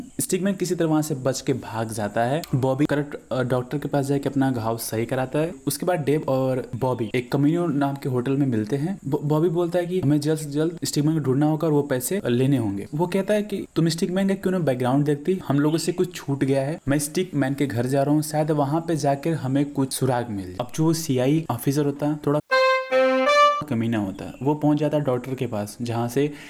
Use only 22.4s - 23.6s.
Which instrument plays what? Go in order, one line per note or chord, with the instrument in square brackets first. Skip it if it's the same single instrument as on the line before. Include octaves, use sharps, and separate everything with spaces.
[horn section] C5
C4
D5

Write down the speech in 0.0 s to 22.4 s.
स्टिकमैन किसी तरह वहाँ से बच के भाग जाता है। बॉबी करेक्ट डॉक्टर के पास जाके अपना घाव सही कराता है। उसके बाद डेव और बॉबी एक कम्युनियो नाम के होटल में मिलते हैं। बॉबी बोलता है कि हमें जल्द से जल्द स्टिकमैन को ढूंढना होगा और वो पैसे लेने होंगे। वो कहता है कि, तुम स्टिकमैन का क्यों ना बैकग्राउंड देखती? हम लोगों से कुछ छूट गया है। मैं स्टिक मैन के घर जा रहा हूँ। शायद वहाँ पे जाकर हमें कुछ सुराग मिल अब जो सीआई ऑफिसर होता है थोड़ा